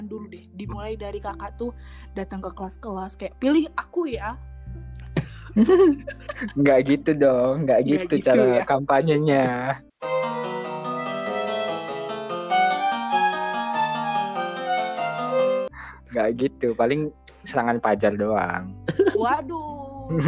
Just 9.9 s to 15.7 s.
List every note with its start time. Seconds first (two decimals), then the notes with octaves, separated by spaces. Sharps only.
10.03 D#3 C5
10.23 A#3
10.34 B4
10.44 F#3
10.64 D#3
10.85 B3
10.95 E5
11.06 G3
11.26 G#2
11.47 A3
11.68 E3
11.88 C#3
12.09 A3
12.30 F3
12.50 G3 F#5
12.71 D4
12.81 G5
12.92 A#3
13.11 F#3 G#5
13.33 D#4
13.43 G#5
13.54 A#3
13.74 D#3 A5
13.95 A#3
14.05 G#5
14.15 G3
14.36 F3 G5
14.57 C4
14.66 F#5
14.77 A3
14.98 D#3 F5
15.18 B3
15.29 C5
15.39 G3